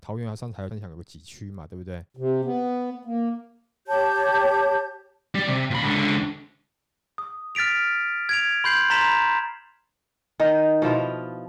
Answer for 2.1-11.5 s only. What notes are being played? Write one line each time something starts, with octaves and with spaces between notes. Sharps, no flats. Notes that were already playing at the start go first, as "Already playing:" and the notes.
C3
B3
A#3
G4 C#5 A5 G6
G3
C3
A#2 B5
C#2 D3
D#6
F6 A6 B6 D7 F7
G#6 D7 F7
B5 C6 G6 C7 F#7
A#5 C6 A6 B6 E7 F7
B5
D#3 D#4 D#5
B2 F3 E4 F4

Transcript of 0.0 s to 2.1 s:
桃园啊上台分享有个几区嘛，对不对？